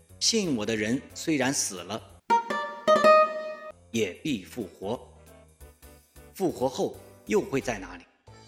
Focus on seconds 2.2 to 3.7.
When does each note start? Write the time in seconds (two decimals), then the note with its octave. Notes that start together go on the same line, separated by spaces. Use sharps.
2.30 A#4
2.50 D5
2.88 D#5
2.96 D5
3.04 D#5